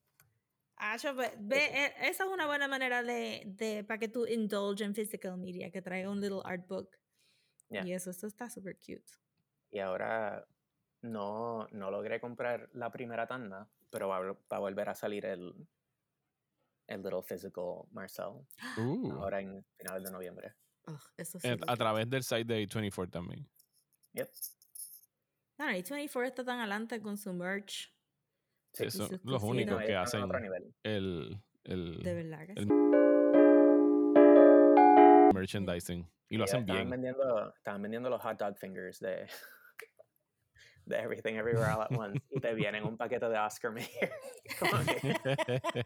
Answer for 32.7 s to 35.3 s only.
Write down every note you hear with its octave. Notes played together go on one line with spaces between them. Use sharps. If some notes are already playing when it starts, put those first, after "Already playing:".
Already playing: D4 F4 G#4
C5 D5
D4 F4 G#4 C#5 D#5
D4 F4 G#4 D5 E5
C#5 D#5
F#5 G#5
D4 F4 G#4 E5 F#5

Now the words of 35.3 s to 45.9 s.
merchandising. Y lo hacen estaban bien. Vendiendo, estaban vendiendo los hot dog fingers de, de Everything Everywhere All at Once y te vienen un paquete de Oscar Mayer.